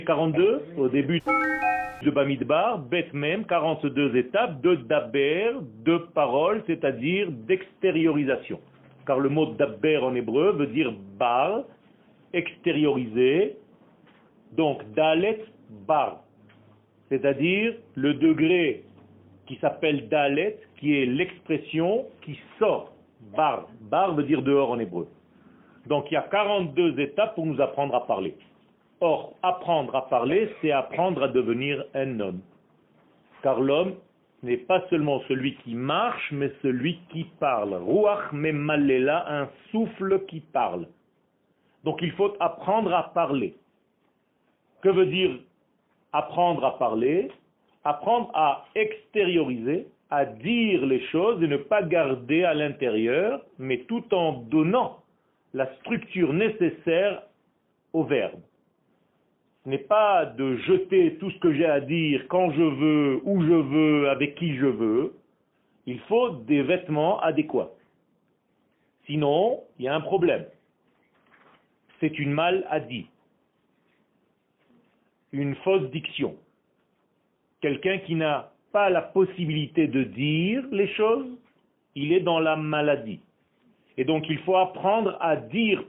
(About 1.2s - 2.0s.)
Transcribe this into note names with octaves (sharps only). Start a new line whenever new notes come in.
D#4 C5 G#5 E6 C#7
G6 A#6
F#5 D#7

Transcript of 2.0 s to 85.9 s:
de Bamidbar, Bet Mem, 42 étapes de Daber, de parole, c'est-à-dire d'extériorisation. Car le mot Daber en hébreu veut dire bar, extérioriser, donc Dalet bar, c'est-à-dire le degré qui s'appelle Dalet, qui est l'expression qui sort. Bar, bar veut dire dehors en hébreu. Donc il y a 42 étapes pour nous apprendre à parler. Or, apprendre à parler, c'est apprendre à devenir un homme. Car l'homme n'est pas seulement celui qui marche, mais celui qui parle. Ruach memalela, un souffle qui parle. Donc il faut apprendre à parler. Que veut dire apprendre à parler? Apprendre à extérioriser, à dire les choses et ne pas garder à l'intérieur, mais tout en donnant la structure nécessaire au verbe. N'est pas de jeter tout ce que j'ai à dire quand je veux, où je veux, avec qui je veux. Il faut des vêtements adéquats. Sinon, il y a un problème. C'est une maladie. Une fausse diction. Quelqu'un qui n'a pas la possibilité de dire les choses, il est dans la maladie. Et donc il faut apprendre à dire